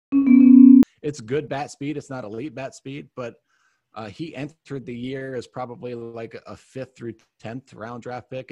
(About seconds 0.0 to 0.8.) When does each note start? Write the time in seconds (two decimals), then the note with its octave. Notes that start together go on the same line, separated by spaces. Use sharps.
0.12 C#4
0.27 B3
0.40 C#4